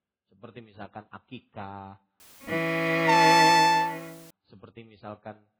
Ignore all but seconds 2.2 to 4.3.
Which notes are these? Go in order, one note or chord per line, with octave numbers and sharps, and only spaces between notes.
E3 C#4
A5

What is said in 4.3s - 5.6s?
seperti misalkan